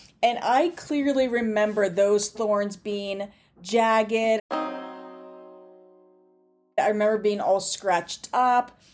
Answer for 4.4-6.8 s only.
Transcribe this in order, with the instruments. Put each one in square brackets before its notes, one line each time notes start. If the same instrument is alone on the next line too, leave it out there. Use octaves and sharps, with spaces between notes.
[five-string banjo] F#3 C4 D#4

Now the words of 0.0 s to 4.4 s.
And I clearly remember those thorns being jagged.